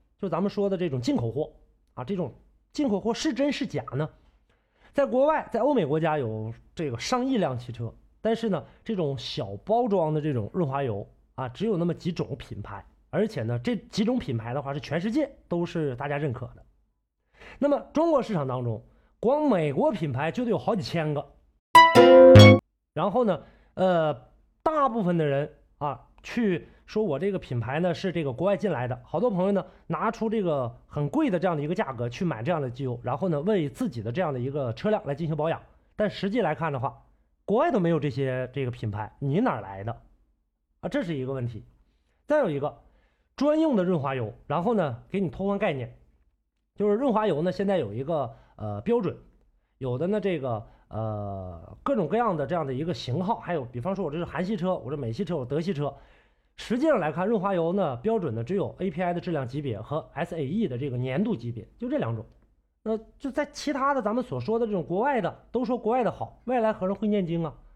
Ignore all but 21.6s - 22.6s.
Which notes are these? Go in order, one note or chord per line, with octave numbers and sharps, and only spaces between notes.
E4 B5
C4 F4 B4
G#2 C#6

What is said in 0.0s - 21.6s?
就咱们说的这种进口货啊，这种进口货是真是假呢？在国外，在欧美国家有这个上亿辆汽车，但是呢，这种小包装的这种润滑油啊，只有那么几种品牌，而且呢，这几种品牌的话是全世界都是大家认可的。那么中国市场当中，光美国品牌就得有好几千个，